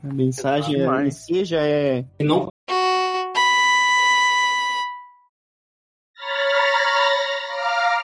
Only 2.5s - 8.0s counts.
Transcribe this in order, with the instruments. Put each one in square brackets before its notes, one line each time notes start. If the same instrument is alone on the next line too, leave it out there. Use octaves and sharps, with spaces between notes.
[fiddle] F#4
B5
[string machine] C#5 A#5 B5 F6 A6 A#6
F5 A#5 D6 F6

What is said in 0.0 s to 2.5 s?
A mensagem em si já é. E não